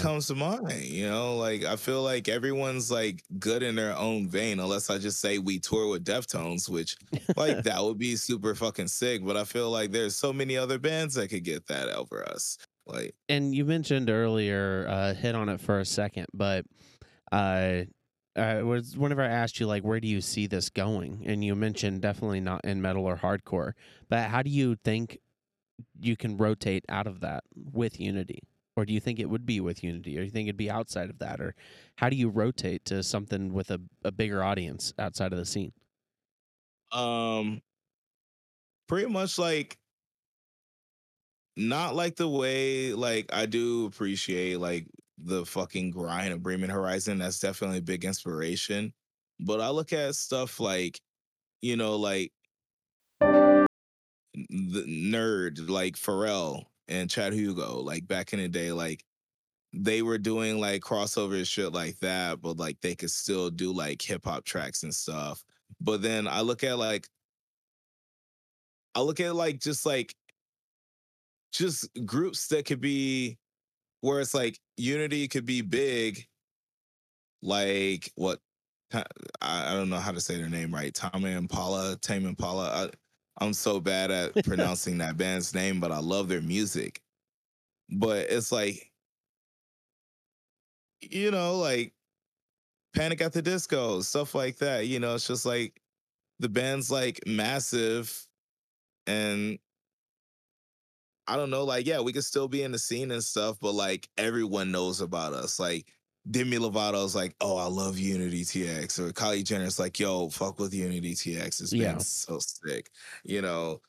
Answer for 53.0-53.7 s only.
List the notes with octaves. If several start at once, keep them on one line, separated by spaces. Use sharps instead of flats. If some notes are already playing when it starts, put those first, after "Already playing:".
C3 G3 D4 G4 D5